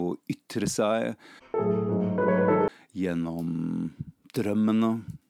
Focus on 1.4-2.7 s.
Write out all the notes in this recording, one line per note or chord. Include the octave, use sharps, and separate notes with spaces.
A4
A2 F#3 A3 G#4
G#2 F#3 A3
G#2 F#3 A3 B4
C#5
B4
D#3 G#3 A4